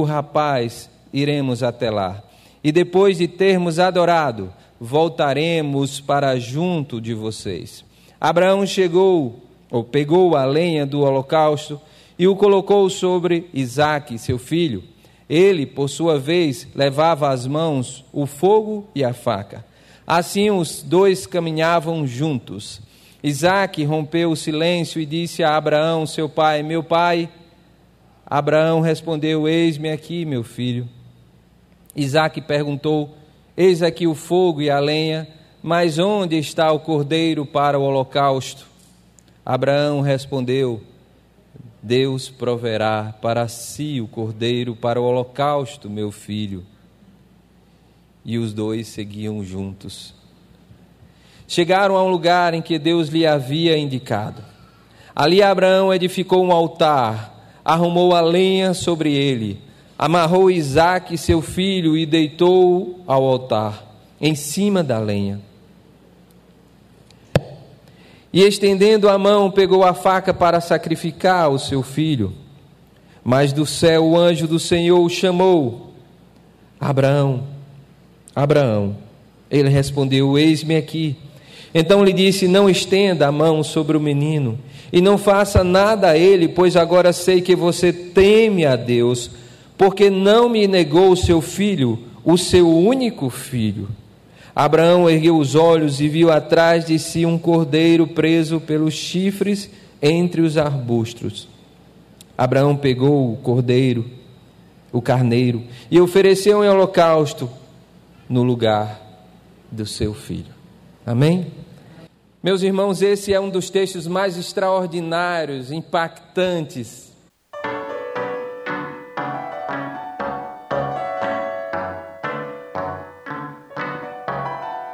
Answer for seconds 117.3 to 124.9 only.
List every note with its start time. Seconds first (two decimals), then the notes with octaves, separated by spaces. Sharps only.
117.53 D5
117.64 B2 G3 D4 A4 C#5
117.89 B4 D5
118.15 B2 F#3 C#4 G4 B4 D5
118.66 D3 F#3 B3 D4 F#4
119.17 C#3 E3 A3 D4 D5 F#5
119.34 E5 G5
119.52 D5 F#5
119.69 C#3 G3 C#4 D5 F#5
119.94 F#5 A5
120.19 C#2 C#3 G3 F#5 A5
120.71 C#2 C#3 G3 D5 F#5
120.91 F#5
120.96 C#5 E5
121.17 F#5
121.21 A2 G3 C#4 C#5 E5
121.73 F#2 E3 G3
122.23 D3 A3 D4 B4 D5
122.75 F#2 D3 F#3
123.26 D3 A3 C#4
123.70 C#5
123.76 D3 F#3 B3 F#4 B4 D5
124.02 D5 F#5
124.28 C#2 C#3 F#3 C#4 E5 G5
124.45 G5 B5
124.62 F#5 A5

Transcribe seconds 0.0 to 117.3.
rapaz iremos até lá. E depois de termos adorado, voltaremos para junto de vocês. Abraão chegou, ou pegou a lenha do holocausto e o colocou sobre Isaque, seu filho ele, por sua vez, levava às mãos o fogo e a faca. Assim os dois caminhavam juntos. Isaac rompeu o silêncio e disse a Abraão, seu pai: Meu pai. Abraão respondeu: Eis-me aqui, meu filho. Isaac perguntou: Eis aqui o fogo e a lenha, mas onde está o cordeiro para o holocausto? Abraão respondeu: Deus proverá para si o cordeiro para o holocausto, meu filho. E os dois seguiam juntos. Chegaram a um lugar em que Deus lhe havia indicado. Ali Abraão edificou um altar, arrumou a lenha sobre ele, amarrou Isaque, seu filho, e deitou ao altar, em cima da lenha. E estendendo a mão, pegou a faca para sacrificar o seu filho. Mas do céu o anjo do Senhor o chamou: Abraão, Abraão. Ele respondeu: Eis-me aqui. Então lhe disse: Não estenda a mão sobre o menino e não faça nada a ele, pois agora sei que você teme a Deus, porque não me negou o seu filho, o seu único filho. Abraão ergueu os olhos e viu atrás de si um cordeiro preso pelos chifres entre os arbustos. Abraão pegou o cordeiro, o carneiro, e ofereceu em holocausto no lugar do seu filho. Amém? Meus irmãos, esse é um dos textos mais extraordinários, impactantes